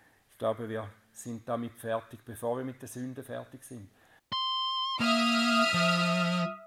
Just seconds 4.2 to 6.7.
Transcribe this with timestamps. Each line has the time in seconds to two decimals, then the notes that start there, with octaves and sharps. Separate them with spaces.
4.33 C6
5.00 A#3 E5 D#6 F6
5.74 F3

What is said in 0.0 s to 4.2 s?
Ich glaube, wir sind damit fertig, bevor wir mit der Sünde fertig sind,